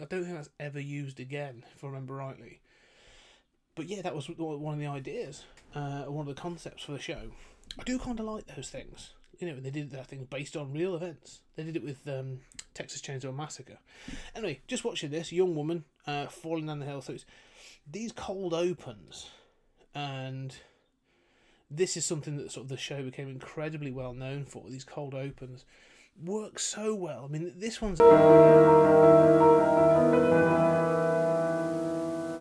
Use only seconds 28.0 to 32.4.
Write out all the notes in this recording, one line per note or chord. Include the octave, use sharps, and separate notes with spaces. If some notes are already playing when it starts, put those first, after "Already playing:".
Already playing: A#3 E4 A#4
D#3
E4
A#3
A#4
D#3
E4
A#3
A#4
D#3
E4
B3
B4
E3
E4